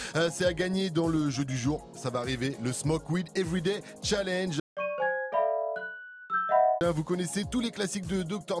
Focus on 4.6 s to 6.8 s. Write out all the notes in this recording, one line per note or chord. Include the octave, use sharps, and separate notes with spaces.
D5 C#6 D#7
C5 G#5 G#6
A4 D5 E5 F5 B5
F#6
E6 G6
D#5 E5 F#5 B5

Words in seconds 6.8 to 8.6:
hein. Vous connaissez tous les classiques de Dr.